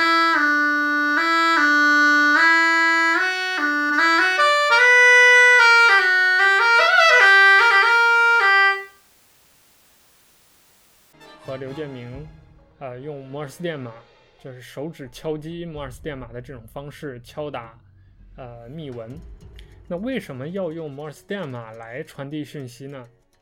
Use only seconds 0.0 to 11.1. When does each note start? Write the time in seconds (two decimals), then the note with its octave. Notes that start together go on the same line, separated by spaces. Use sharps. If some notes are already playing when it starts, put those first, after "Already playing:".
Already playing: E4
0.36 D4
1.17 E4
1.56 D4
2.37 E4
3.18 F#4
3.58 D4
3.91 D4
3.99 E4
4.19 F#4
4.38 D5
4.71 A#4
4.78 B4
5.59 A#4
5.89 G4
5.99 F#4
6.39 G4
6.59 A#4
6.79 E5
6.90 F#5
7.00 E5
7.10 B4
7.20 G4
7.60 A#4
7.71 G4
7.82 A#4
8.40 G4